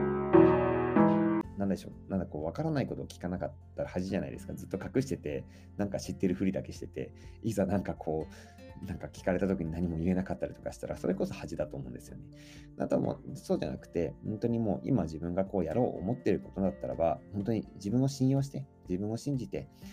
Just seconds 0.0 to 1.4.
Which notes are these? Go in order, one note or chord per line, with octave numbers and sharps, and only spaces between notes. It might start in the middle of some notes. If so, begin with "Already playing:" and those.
Already playing: C#2 C#3 F#3
E2 B2 F#3
G#2 E3